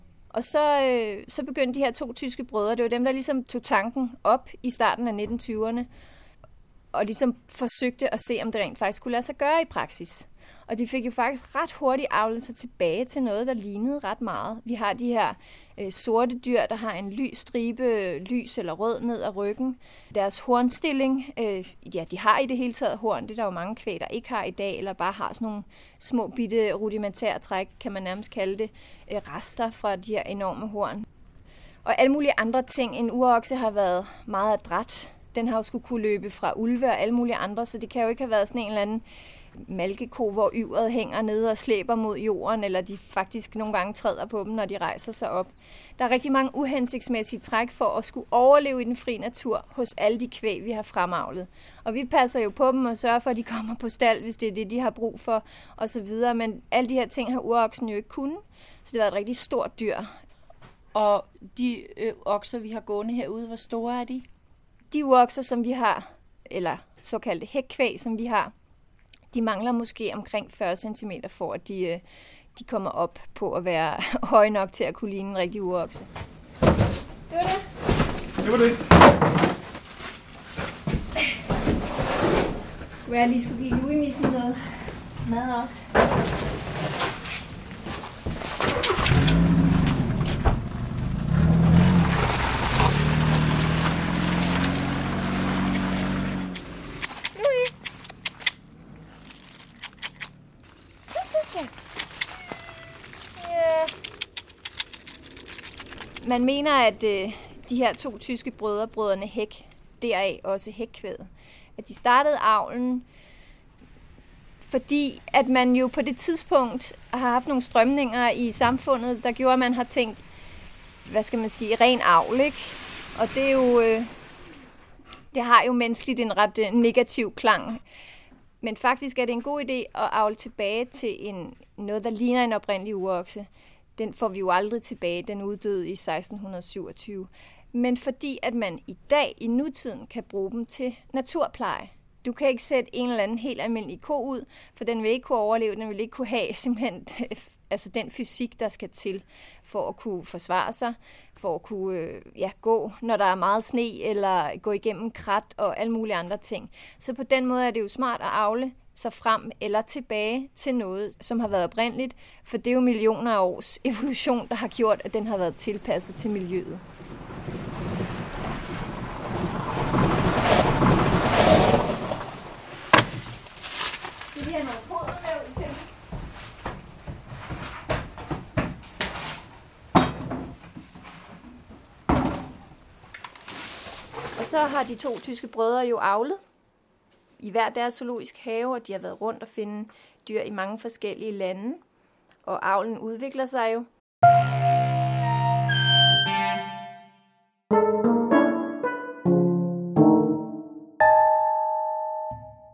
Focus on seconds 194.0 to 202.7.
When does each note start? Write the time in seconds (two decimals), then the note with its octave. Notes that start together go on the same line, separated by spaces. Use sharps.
194.23 C2 F5
195.22 A#5
195.71 G6
196.26 G3 A5
197.71 G#3 A4
198.04 A#3
198.31 C#4 D4 E4 C#5
198.83 B4
199.25 C#3 F3
199.96 D3 D#3 A3
201.00 D#5 G#5 A5 A6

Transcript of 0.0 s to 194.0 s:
Og så, øh, så begyndte de her to tyske brødre, det var dem, der ligesom tog tanken op i starten af 1920'erne, og ligesom forsøgte at se, om det rent faktisk kunne lade sig gøre i praksis. Og de fik jo faktisk ret hurtigt aflet sig tilbage til noget, der lignede ret meget. Vi har de her øh, sorte dyr, der har en lys stribe, lys eller rød ned ad ryggen. Deres hornstilling, øh, ja, de har i det hele taget horn. Det er der jo mange kvæg, der ikke har i dag, eller bare har sådan nogle små bitte rudimentære træk, kan man nærmest kalde det, øh, rester fra de her enorme horn. Og alle mulige andre ting. En urokse har været meget adræt. Den har jo skulle kunne løbe fra ulve og alle mulige andre, så det kan jo ikke have været sådan en eller anden malkeko, hvor yveret hænger nede og slæber mod jorden, eller de faktisk nogle gange træder på dem, når de rejser sig op. Der er rigtig mange uhensigtsmæssige træk for at skulle overleve i den fri natur hos alle de kvæg, vi har fremavlet. Og vi passer jo på dem og sørger for, at de kommer på stald, hvis det er det, de har brug for, osv. Men alle de her ting har uroksen jo ikke kunnet, så det var et rigtig stort dyr. Og de ø, okser, vi har gående herude, hvor store er de? De urokser, som vi har, eller såkaldte hækkvæg, som vi har, de mangler måske omkring 40 cm for, at de, øh, de kommer op på at være høje nok til at kunne ligne en rigtig urokse. Det var det. Det var det. Hvor jeg lige skulle give Louis-missen noget mad også. Man mener, at øh, de her to tyske brødre, brødrene Hæk, deraf også hækkvædet, at de startede avlen, fordi at man jo på det tidspunkt har haft nogle strømninger i samfundet, der gjorde, at man har tænkt, hvad skal man sige, ren avl, ikke? Og det er jo, øh, det har jo menneskeligt en ret øh, negativ klang. Men faktisk er det en god idé at avle tilbage til en, noget, der ligner en oprindelig urokse. Den får vi jo aldrig tilbage, den uddøde i 1627. Men fordi at man i dag, i nutiden, kan bruge dem til naturpleje. Du kan ikke sætte en eller anden helt almindelig ko ud, for den vil ikke kunne overleve, den vil ikke kunne have simpelthen altså den fysik, der skal til for at kunne forsvare sig, for at kunne øh, ja, gå, når der er meget sne, eller gå igennem krat og alle mulige andre ting. Så på den måde er det jo smart at afle sig frem eller tilbage til noget, som har været oprindeligt, for det er jo millioner af års evolution, der har gjort, at den har været tilpasset til miljøet. Vi har nogle fodervæv til. Og så har de to tyske brødre jo avlet i hver deres zoologisk have, og de har været rundt og finde dyr i mange forskellige lande. Og avlen udvikler sig jo,